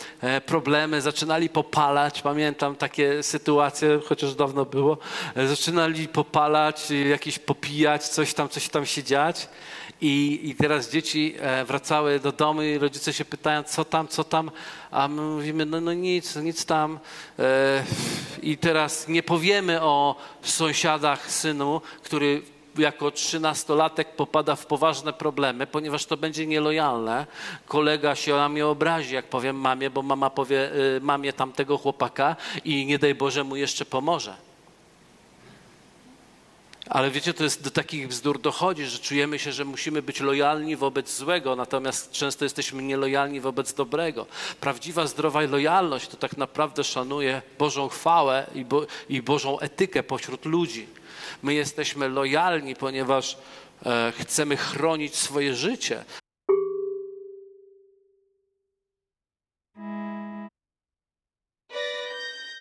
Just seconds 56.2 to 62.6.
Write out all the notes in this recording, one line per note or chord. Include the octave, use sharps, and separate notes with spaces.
G4 G#4 C6
G#3 E4
B4 D5 A6 A#6
G6 A#6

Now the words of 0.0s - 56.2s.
e, problemy, zaczynali popalać. Pamiętam takie sytuacje, chociaż dawno było. E, zaczynali popalać, jakieś popijać, coś tam, coś tam się dziać. I, I teraz dzieci e, wracały do domu i rodzice się pytają, co tam, co tam, a my mówimy, no, no nic, nic tam. E, I teraz nie powiemy o sąsiadach synu, który jako trzynastolatek popada w poważne problemy, ponieważ to będzie nielojalne. Kolega się na mnie obrazi, jak powiem mamie, bo mama powie e, mamie tamtego chłopaka i nie daj Boże mu jeszcze pomoże. Ale wiecie, to jest do takich bzdur dochodzi, że czujemy się, że musimy być lojalni wobec złego, natomiast często jesteśmy nielojalni wobec dobrego. Prawdziwa, zdrowa lojalność to tak naprawdę szanuje Bożą chwałę i, Bo i Bożą etykę pośród ludzi. My jesteśmy lojalni, ponieważ e, chcemy chronić swoje życie.